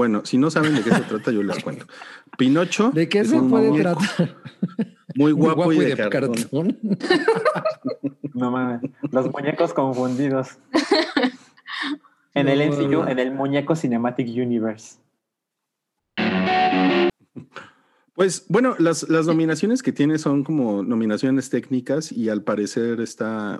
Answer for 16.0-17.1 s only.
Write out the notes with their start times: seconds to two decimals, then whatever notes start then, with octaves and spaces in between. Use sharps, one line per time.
16.19 A2 F#3
16.30 F#2
16.46 A3 F#4 F#5
16.72 F#3 C#4
16.89 G3 F4 D5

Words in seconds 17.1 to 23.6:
Pues bueno, las, las nominaciones que tiene son como nominaciones técnicas y al parecer está,